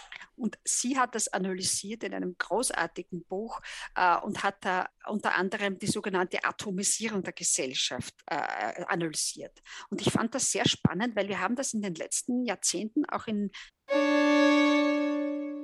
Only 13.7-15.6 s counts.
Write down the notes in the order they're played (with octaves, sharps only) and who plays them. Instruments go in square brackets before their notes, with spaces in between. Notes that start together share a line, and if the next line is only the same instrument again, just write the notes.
[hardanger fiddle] D4 C#5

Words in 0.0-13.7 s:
Und sie hat das analysiert in einem großartigen Buch äh, und hat da unter anderem die sogenannte Atomisierung der Gesellschaft äh, analysiert. Und ich fand das sehr spannend, weil wir haben das in den letzten Jahrzehnten auch in